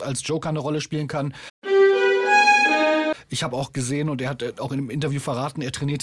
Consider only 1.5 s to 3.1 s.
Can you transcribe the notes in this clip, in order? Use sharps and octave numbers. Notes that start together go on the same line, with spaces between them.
G4
B4
G#5
D#4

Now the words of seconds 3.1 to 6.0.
Ich habe auch gesehen und er hat äh, auch in einem Interview verraten, er trainiert